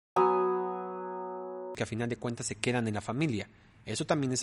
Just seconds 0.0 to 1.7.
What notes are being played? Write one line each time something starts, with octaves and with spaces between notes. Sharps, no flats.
F#3 B3 G#5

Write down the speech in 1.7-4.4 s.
que a final de cuentas se quedan en la familia. Eso también es